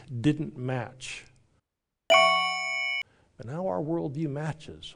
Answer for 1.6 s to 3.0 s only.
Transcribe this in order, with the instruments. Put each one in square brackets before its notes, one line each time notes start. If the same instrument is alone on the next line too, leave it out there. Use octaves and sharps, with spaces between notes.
[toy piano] E5 F#5 C#6 [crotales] C#7 D7 F#7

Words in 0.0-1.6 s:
didn't match.